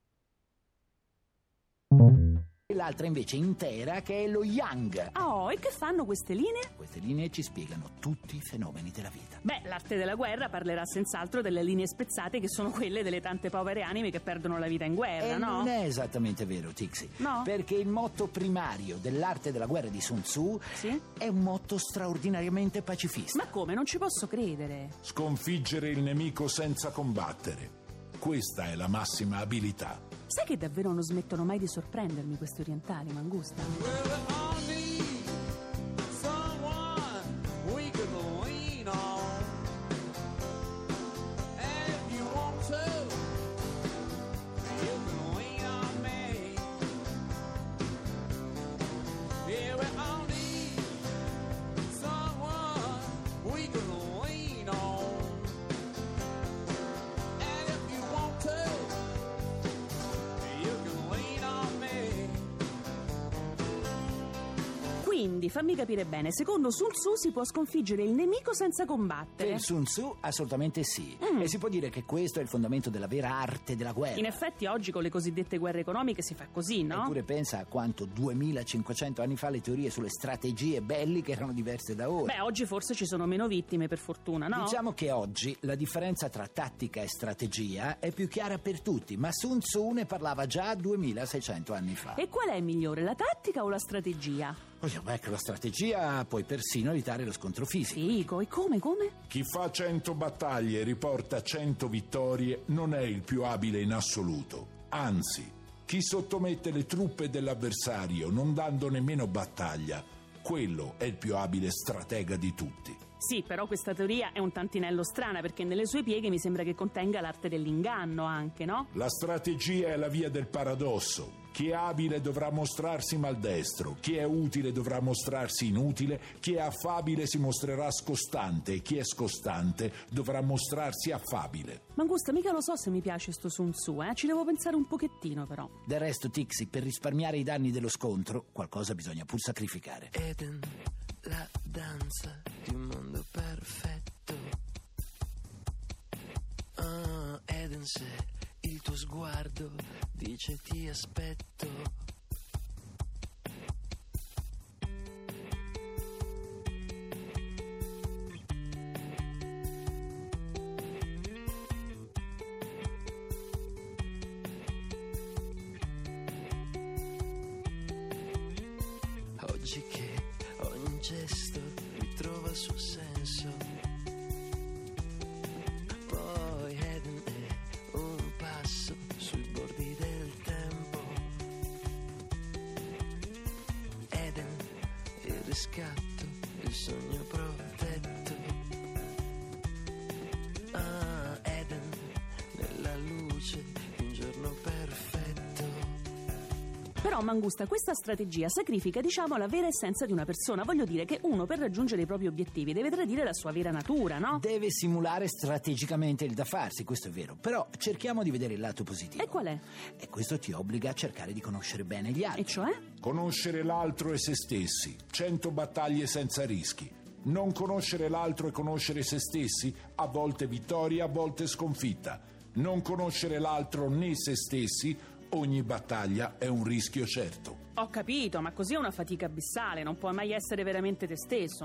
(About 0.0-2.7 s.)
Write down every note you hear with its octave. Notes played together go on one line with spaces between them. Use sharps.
C#3
A#2
C3
E2